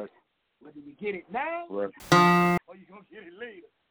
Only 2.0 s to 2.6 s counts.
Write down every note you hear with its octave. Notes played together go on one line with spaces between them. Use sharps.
F3